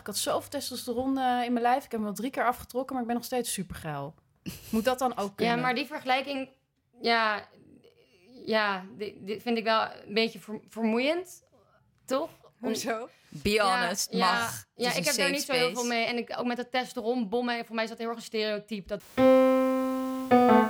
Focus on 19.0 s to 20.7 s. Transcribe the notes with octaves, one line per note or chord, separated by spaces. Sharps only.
C4
B3
A3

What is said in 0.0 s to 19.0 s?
Ik had zoveel testosteron eh, in mijn lijf. Ik heb hem wel drie keer afgetrokken, maar ik ben nog steeds supergeil. Moet dat dan ook Ja, kunnen? maar die vergelijking, ja, ja, die vind ik wel een beetje ver- vermoeiend, toch? Hoezo? be honest, ja, mag. Ja, ik heb daar niet zo heel veel mee. En ik, ook met het testosteronbommen, voor mij is dat heel erg een stereotype dat